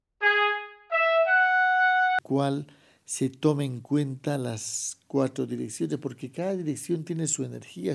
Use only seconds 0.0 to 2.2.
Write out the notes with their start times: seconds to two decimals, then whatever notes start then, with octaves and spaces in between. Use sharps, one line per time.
0.22 G#4
0.91 E5
1.27 F#5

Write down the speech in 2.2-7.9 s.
cual se tome en cuenta las cuatro direcciones, porque cada dirección tiene su energía,